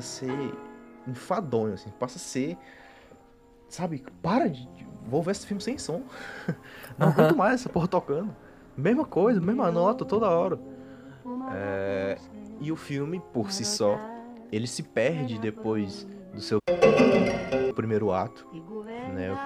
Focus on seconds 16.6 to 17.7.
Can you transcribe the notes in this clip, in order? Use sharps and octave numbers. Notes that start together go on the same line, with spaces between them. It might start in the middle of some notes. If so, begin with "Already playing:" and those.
F3
D3 D#3 F3 G#3 A3 C#4
E2 C3 A3 C4 D4 D#4
A2 F#3
F5 A#5
C3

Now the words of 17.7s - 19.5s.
primeiro ato. Né?